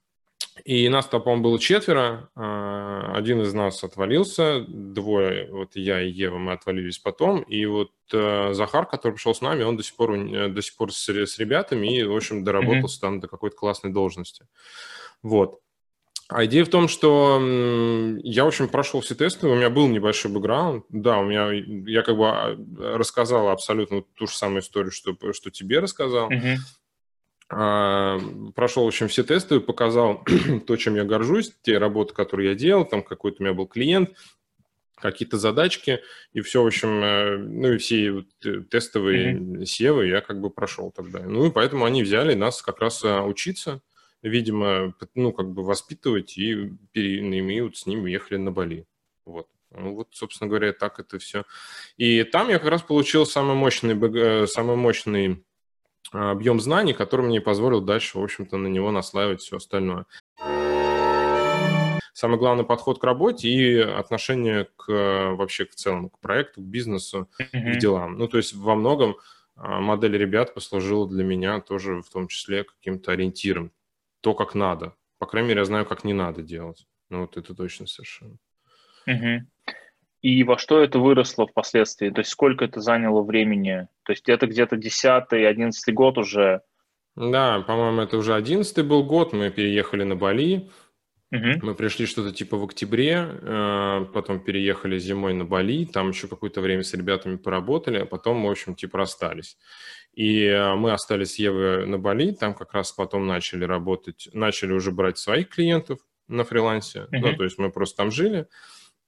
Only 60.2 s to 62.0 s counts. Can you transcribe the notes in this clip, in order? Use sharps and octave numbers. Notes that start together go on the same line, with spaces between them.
D2 D#4 A4 A#4 G#5 A#5
D#3 F#3 D5 C#6 A6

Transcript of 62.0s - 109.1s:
Самый главный подход к работе и отношение к вообще к целому, к проекту, к бизнесу, mm-hmm. к делам. Ну, то есть во многом а, модель ребят послужила для меня тоже в том числе каким-то ориентиром. То, как надо. По крайней мере, я знаю, как не надо делать. Ну, вот это точно совершенно. Угу. И во что это выросло впоследствии? То есть сколько это заняло времени? То есть это где-то 10-11 год уже да, по-моему, это уже одиннадцатый был год, мы переехали на Бали, угу. мы пришли что-то типа в октябре, э, потом переехали зимой на Бали, там еще какое-то время с ребятами поработали, а потом, в общем, типа расстались. И э, мы остались с Евой на Бали, там как раз потом начали работать, начали уже брать своих клиентов на фрилансе, угу. ну, то есть мы просто там жили,